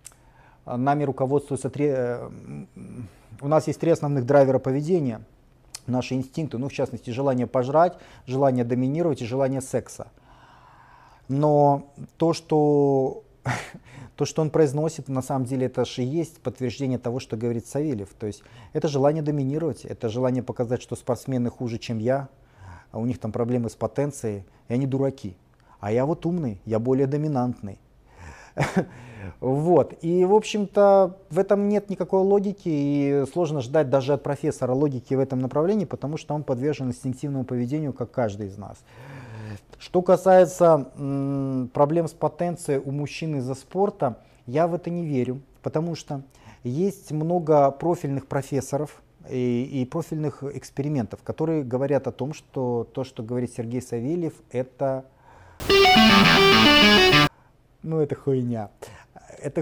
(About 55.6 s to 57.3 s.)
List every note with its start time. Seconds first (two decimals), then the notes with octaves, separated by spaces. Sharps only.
55.70 G4
55.85 F#5
55.97 A3
56.09 G2
56.24 E2
56.37 G4
56.52 A2
56.65 D4
56.82 G#3
56.97 F#4
57.12 D3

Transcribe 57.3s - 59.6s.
ну, это хуйня. Это